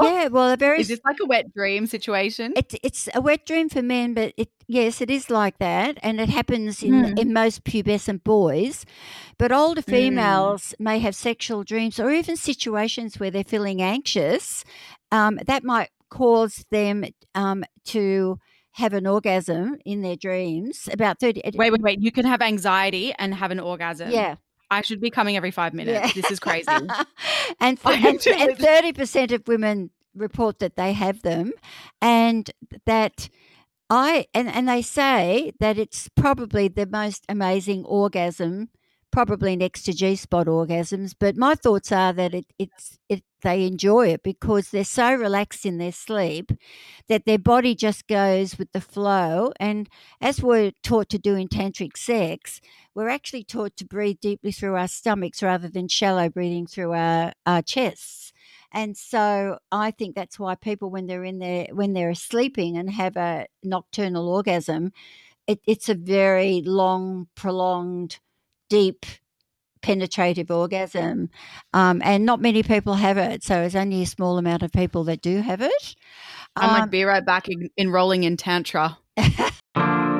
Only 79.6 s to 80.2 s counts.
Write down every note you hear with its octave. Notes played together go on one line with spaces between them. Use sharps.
D3 F3 A#3 D4